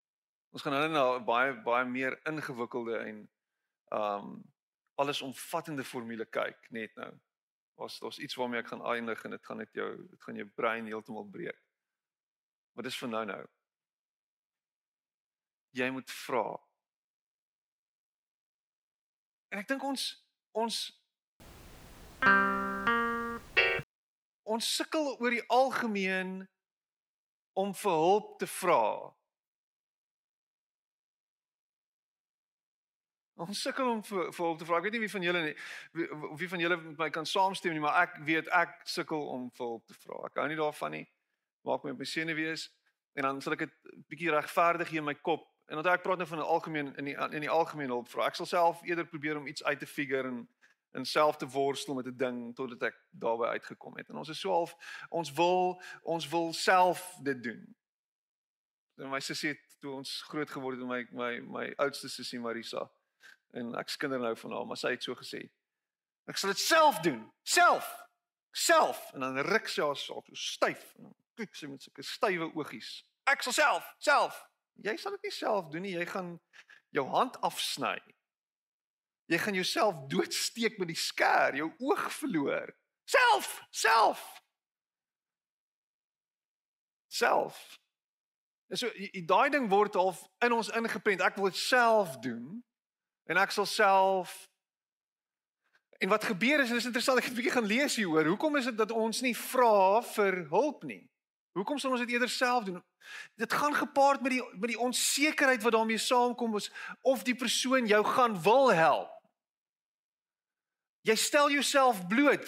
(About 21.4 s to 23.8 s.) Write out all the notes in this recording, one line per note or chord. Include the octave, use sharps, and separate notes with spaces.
G3 C4
A#3
F#4 G4 A#4 C5 C#5 E5